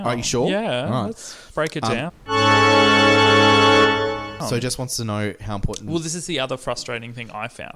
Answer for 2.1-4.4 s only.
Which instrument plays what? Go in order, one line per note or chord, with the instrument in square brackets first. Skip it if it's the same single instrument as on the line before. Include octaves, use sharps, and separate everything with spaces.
[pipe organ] G#2 C#4 A4 A5 C#6 F#6